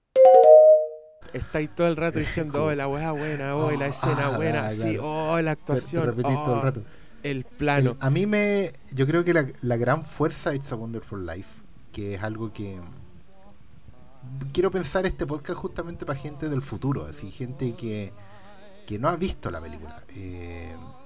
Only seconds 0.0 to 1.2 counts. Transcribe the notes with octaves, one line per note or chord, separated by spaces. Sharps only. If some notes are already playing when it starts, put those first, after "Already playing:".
C5
F#5
A#4
D#5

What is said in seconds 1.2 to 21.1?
Estáis todo el rato diciendo, oh, la weá buena, oh, la Oh, escena ah, buena, claro. sí, oh, la actuación, te repetís todo el oh, rato. El plano. A mí me. Yo creo que la, gran fuerza de It's a Wonderful Life, que es algo que. Quiero pensar este podcast justamente para gente del futuro, así, gente que, que no ha visto la película. Eh,